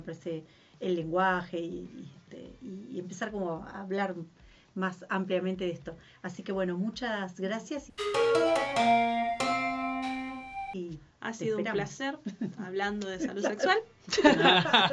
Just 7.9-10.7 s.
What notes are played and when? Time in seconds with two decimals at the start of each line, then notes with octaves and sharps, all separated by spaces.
7.98 G#4
8.14 C#4 A#4
8.35 E4
8.45 G5
8.55 C#4
8.76 A#3 F5
9.40 C4
10.03 G5